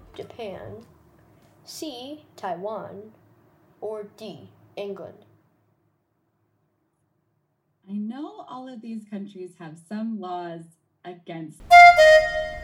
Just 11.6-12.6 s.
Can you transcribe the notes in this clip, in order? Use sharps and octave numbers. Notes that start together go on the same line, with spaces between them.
F5
D#5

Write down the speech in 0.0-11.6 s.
Japan, C, Taiwan, or D, England? I know all of these countries have some laws against